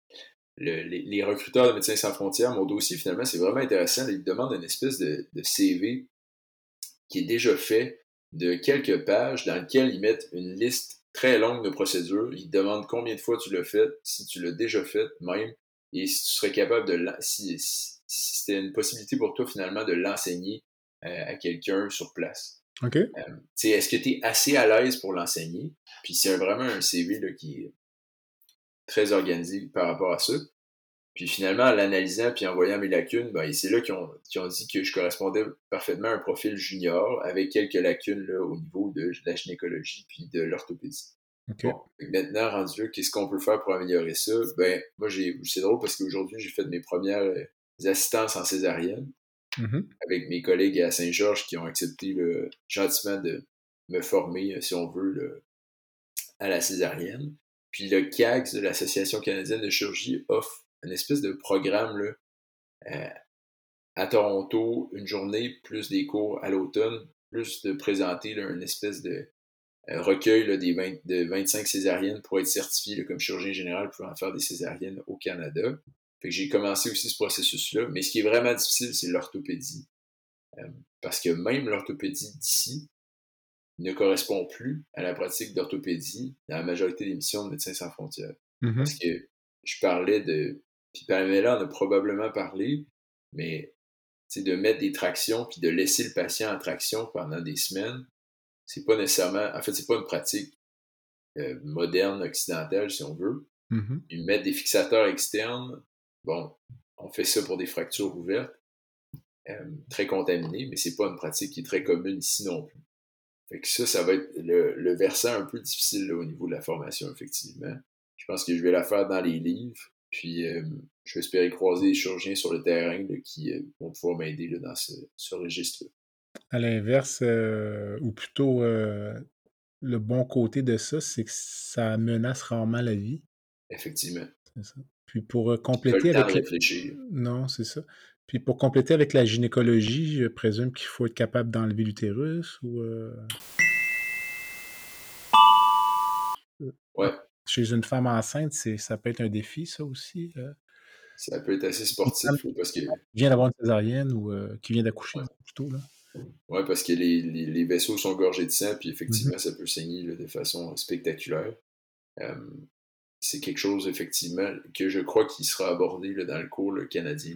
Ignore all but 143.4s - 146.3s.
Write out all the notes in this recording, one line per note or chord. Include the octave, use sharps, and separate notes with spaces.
B6 C7 E7
A5 B5 D6 F#7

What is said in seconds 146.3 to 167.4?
Ouais. Chez une femme enceinte, c'est ça peut être un défi, ça aussi ça peut être assez sportif parce que. Qui vient d'avoir une césarienne ou euh, qui vient d'accoucher plutôt là. Ouais, parce que les, les, vaisseaux sont gorgés de sang, puis effectivement, Mm-hmm. ça peut saigner de façon spectaculaire. Euh, c'est quelque chose, effectivement, que je crois qui sera abordé là, dans le cours canadien